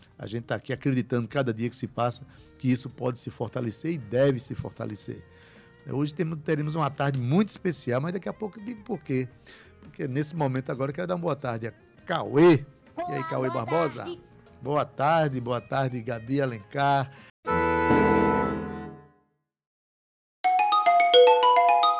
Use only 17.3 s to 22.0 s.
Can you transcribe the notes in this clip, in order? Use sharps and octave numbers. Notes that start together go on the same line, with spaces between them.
E2 E4 A4 B4
C2 D3 G#3
F#5
G#5
D#6
F5
C#7
B4
A5
B5
F5
G#5
D#6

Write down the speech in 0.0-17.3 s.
A gente está aqui acreditando cada dia que se passa que isso pode se fortalecer e deve se fortalecer. Hoje temos, teremos uma tarde muito especial, mas daqui a pouco eu digo por quê. Porque nesse momento agora eu quero dar uma boa tarde a Cauê. e aí, Cauê Barbosa? Tarde. Boa tarde, boa tarde, Gabi Alencar,